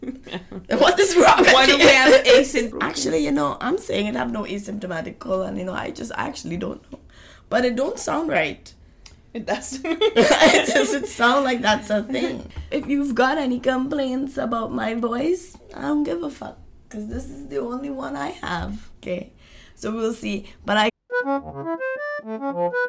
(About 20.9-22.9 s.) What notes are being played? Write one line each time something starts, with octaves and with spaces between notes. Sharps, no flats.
B4
C#4
D#2
C#3
E4
C5
D5
A3
C#4
F3
B4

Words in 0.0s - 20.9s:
what is wrong with Why do we have asymptomatic? Actually, you know, I'm saying it have no asymptomatic cold, and you know, I just actually don't know. But it don't sound right. It does. it doesn't sound like that's a thing. If you've got any complaints about my voice, I don't give a fuck. Because this is the only one I have. Okay. So we'll see. But I